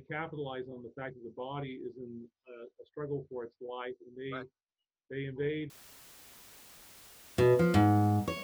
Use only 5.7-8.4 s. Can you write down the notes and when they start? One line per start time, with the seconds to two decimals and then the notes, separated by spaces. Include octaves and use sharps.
7.38 B2
7.59 F3
7.74 G#2
8.28 C#5